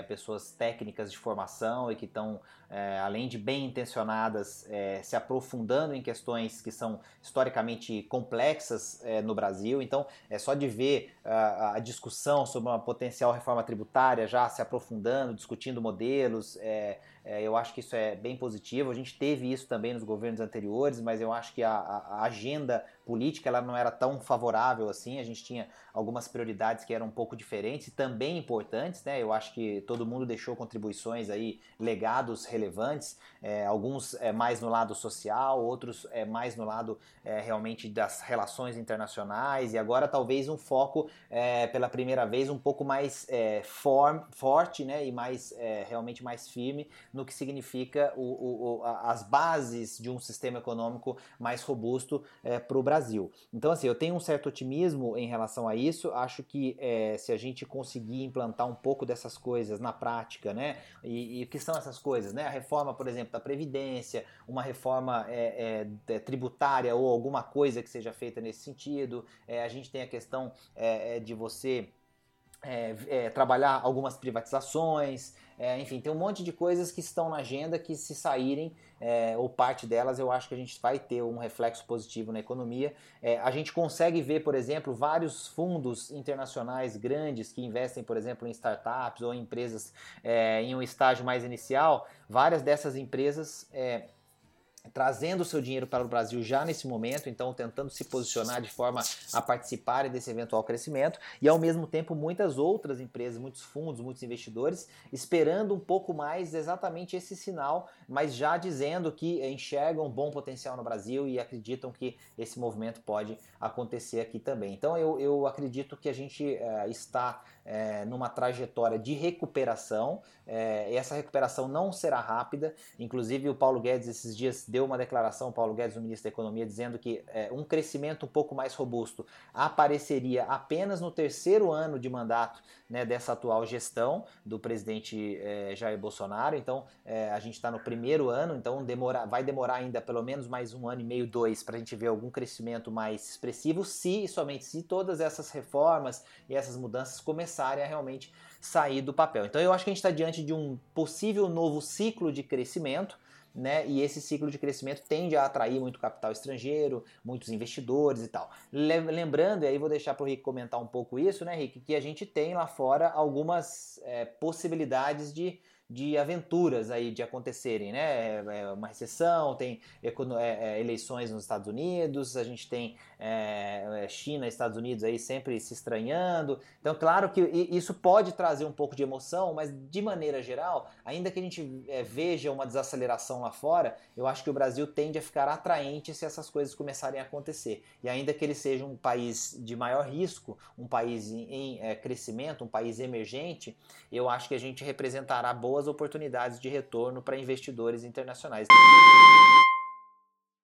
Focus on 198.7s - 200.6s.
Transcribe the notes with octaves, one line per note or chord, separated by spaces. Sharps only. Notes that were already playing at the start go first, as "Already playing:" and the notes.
Already playing: C6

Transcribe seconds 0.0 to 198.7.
pessoas técnicas de formação e que estão, é, além de bem intencionadas, é, se aprofundando em questões que são historicamente complexas no Brasil. Então, é só de ver a, a, discussão sobre uma potencial reforma tributária já se aprofundando, discutindo modelos. Eu acho que isso é bem positivo. A gente teve isso também nos governos anteriores, mas eu acho que a a, agenda política ela não era tão favorável assim, a gente tinha algumas prioridades que eram um pouco diferentes e também importantes, né? Eu acho que todo mundo deixou contribuições aí, legados relevantes, é, alguns é, mais no lado social, outros é, mais no lado é, realmente das relações internacionais e agora talvez um foco é, pela primeira vez um pouco mais é, form, forte, né? E mais realmente mais firme no que significa o, o, as bases de um sistema econômico mais robusto para o Brasil. Então, assim, eu tenho um certo otimismo em relação a isso. Acho que é, se a gente conseguir implantar um pouco dessas coisas na prática, né? E, o que são essas coisas, né? A reforma, por exemplo, da Previdência, uma reforma é, é, é tributária ou alguma coisa que seja feita nesse sentido. É, a gente tem a questão é, de você é, é, trabalhar algumas privatizações, é, enfim, tem um monte de coisas que estão na agenda que se saírem, é, ou parte delas, eu acho que a gente vai ter um reflexo positivo na economia. É, a gente consegue ver, por exemplo, vários fundos internacionais grandes que investem, por exemplo, em startups ou em empresas é, em um estágio mais inicial, várias dessas empresas trazendo o seu dinheiro para o Brasil já nesse momento, então tentando se posicionar de forma a participarem desse eventual crescimento, e ao mesmo tempo muitas outras empresas, muitos fundos, muitos investidores esperando um pouco mais exatamente esse sinal, mas já dizendo que enxergam bom potencial no Brasil e acreditam que esse movimento pode acontecer aqui também. Então eu, eu acredito que a gente é, está é, numa trajetória de recuperação, é, essa recuperação não será rápida, inclusive o Paulo Guedes esses dias deu uma declaração, Paulo Guedes, o ministro da Economia, dizendo que é, um crescimento um pouco mais robusto apareceria apenas no terceiro ano de mandato né, dessa atual gestão do presidente é, Jair Bolsonaro. Então, é, a gente está no primeiro ano, então demora, vai demorar ainda pelo menos mais um ano e meio, dois, para a gente ver algum crescimento mais expressivo, se somente se todas essas reformas e essas mudanças começarem a realmente sair do papel. Então, eu acho que a gente está diante de um possível novo ciclo de crescimento né? E esse ciclo de crescimento tende a atrair muito capital estrangeiro, muitos investidores e tal. Lembrando, e aí vou deixar para o Rick comentar um pouco isso, né, Rick, que a gente tem lá fora algumas é, possibilidades de de aventuras aí de acontecerem, né? É, é uma recessão, tem é, eleições nos Estados Unidos, a gente tem é, China e Estados Unidos aí sempre se estranhando. Então, claro que isso pode trazer um pouco de emoção, mas de maneira geral, ainda que a gente é, veja uma desaceleração lá fora, eu acho que o Brasil tende a ficar atraente se essas coisas começarem a acontecer. E ainda que ele seja um país de maior risco, um país em, em é, crescimento, um país emergente, eu acho que a gente representará boas novas oportunidades de retorno para investidores internacionais.